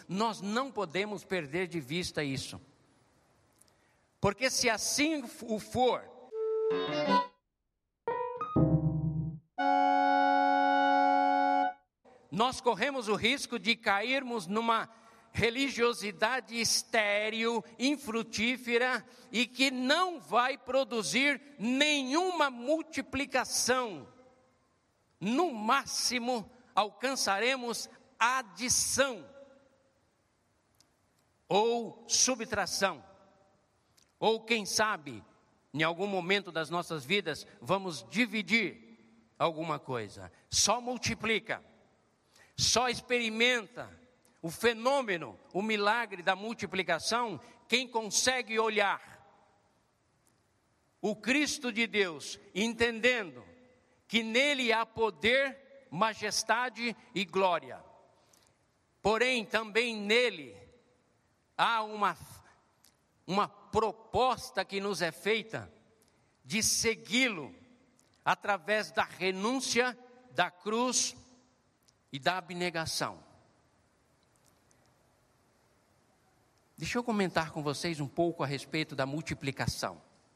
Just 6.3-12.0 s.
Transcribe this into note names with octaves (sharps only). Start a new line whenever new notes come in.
A4
F#2 F#4
D3 F4
G3 C#4 B4
A#4 B4
D#6
D2 C3 D#3 E3
C#4 F#5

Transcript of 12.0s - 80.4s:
nós corremos o risco de cairmos numa religiosidade estéril, infrutífera e que não vai produzir nenhuma multiplicação. No máximo, alcançaremos adição ou subtração. Ou quem sabe, em algum momento das nossas vidas, vamos dividir alguma coisa. Só multiplica, só experimenta o fenômeno, o milagre da multiplicação, quem consegue olhar o Cristo de Deus, entendendo que nele há poder, majestade e glória Porém, também nele há uma, uma proposta que nos é feita de segui-lo através da renúncia, da cruz e da abnegação. Deixa eu comentar com vocês um pouco a respeito da multiplicação.